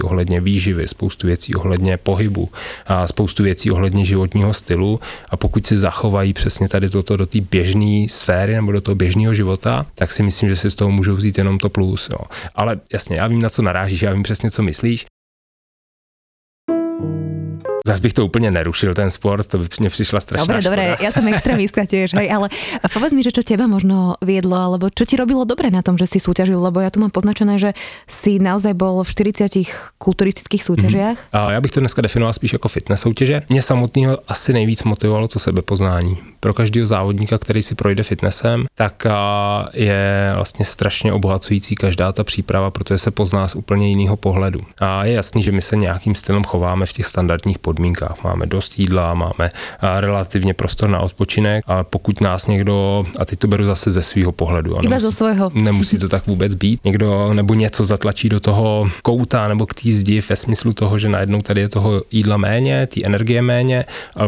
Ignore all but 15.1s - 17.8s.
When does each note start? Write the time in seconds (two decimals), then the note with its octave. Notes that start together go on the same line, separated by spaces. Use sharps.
16.68 E4
16.99 G2 D#3
17.65 G#4 C5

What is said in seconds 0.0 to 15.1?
ohledně výživy, spoustu věcí ohledně pohybu a spoustu věcí ohledně životního stylu a pokud si zachovají přesně tady toto do té běžné sféry nebo do toho běžného života, tak si myslím, že si z toho můžou vzít jenom to plus. Jo. Ale jasně, já vím, na co narážíš, já vím přesně, co myslíš.